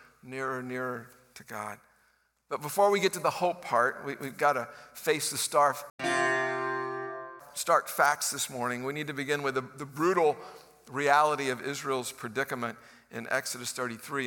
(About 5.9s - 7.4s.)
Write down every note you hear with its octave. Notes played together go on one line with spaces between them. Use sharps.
C3 F4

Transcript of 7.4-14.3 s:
stark facts this morning. We need to begin with the, the brutal reality of Israel's predicament in Exodus 33.